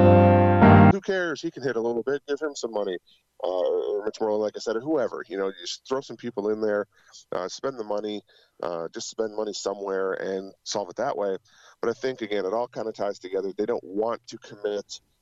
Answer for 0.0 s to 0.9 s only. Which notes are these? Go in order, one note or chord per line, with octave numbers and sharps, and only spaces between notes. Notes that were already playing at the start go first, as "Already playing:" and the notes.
Already playing: G2 F3 C4 F4
G2 D#3 A#3